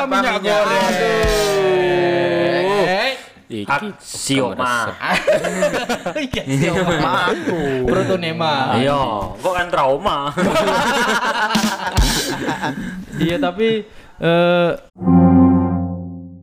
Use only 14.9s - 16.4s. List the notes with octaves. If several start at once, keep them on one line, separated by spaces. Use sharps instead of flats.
F#2 F3 C4